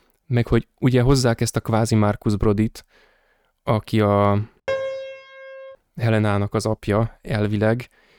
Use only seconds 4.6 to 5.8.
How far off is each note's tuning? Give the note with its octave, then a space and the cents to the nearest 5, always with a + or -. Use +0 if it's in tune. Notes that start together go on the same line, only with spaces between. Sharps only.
C5 +35